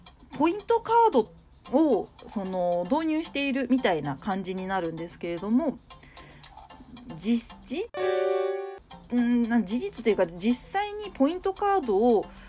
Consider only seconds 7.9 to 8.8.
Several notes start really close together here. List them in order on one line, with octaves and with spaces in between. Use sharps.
D5 F#4 C#5 G4